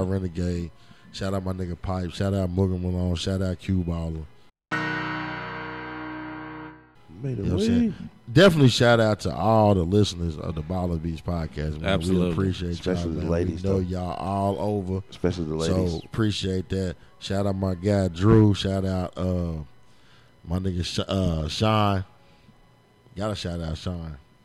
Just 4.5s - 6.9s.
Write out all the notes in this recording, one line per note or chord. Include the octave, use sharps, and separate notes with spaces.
B1 D#3 E6 F#6 A#6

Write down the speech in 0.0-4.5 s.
Renegade. Shout out my nigga Pipe. Shout out Morgan Malone. Shout out Q Baller.